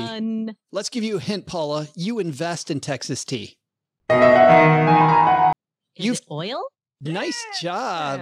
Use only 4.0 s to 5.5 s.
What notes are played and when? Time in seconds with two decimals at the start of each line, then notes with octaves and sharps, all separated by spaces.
4.10 B2 D#5
4.22 E5
4.36 F#5
4.48 D#3
4.87 D#3 G#5
5.01 B5
5.09 A#5
5.13 G#5
5.27 F#5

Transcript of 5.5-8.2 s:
Is You've- it oil? Nice job.